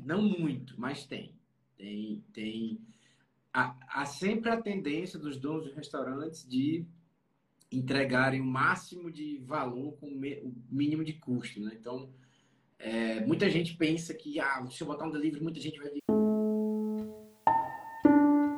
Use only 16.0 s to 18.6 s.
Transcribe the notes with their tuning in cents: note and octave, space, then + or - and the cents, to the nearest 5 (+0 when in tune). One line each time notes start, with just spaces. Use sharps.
A3 -40
A5 +40
D4 -15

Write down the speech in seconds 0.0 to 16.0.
Não muito, mas tem. Tem, tem. Há, há sempre a tendência dos donos de restaurantes de entregarem o máximo de valor com o mínimo de custo, né? Então, é, muita gente pensa que ah, se eu botar um delivery, muita gente vai vir